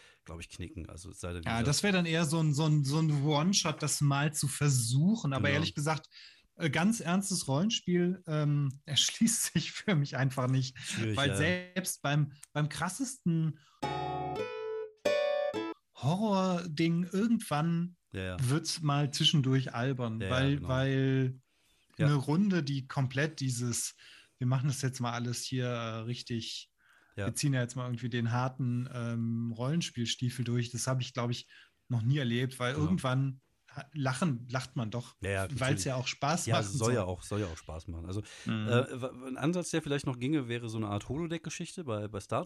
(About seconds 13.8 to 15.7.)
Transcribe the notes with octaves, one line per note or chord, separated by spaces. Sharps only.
D#2 C#3 F#4 F#5
A4 B4
B4 C#5 D5 F#5
E4 A4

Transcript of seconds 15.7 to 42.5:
Horror-Ding irgendwann ja, ja. wird es mal zwischendurch albern. Ja, weil, genau. weil eine Runde, die komplett dieses, wir machen das jetzt mal alles hier äh, richtig, wir ziehen ja jetzt mal irgendwie den harten ähm, Rollenspielstiefel durch. Das habe ich, glaube ich, noch nie erlebt, weil Genau. irgendwann lachen, lacht man doch, Ja, ja, weil es ja auch Spaß Ja, macht. und soll so. ja auch, soll ja auch Spaß machen. Also Mhm. äh, ein Ansatz, der vielleicht noch ginge, wäre so eine Art Holodeck-Geschichte bei, bei Star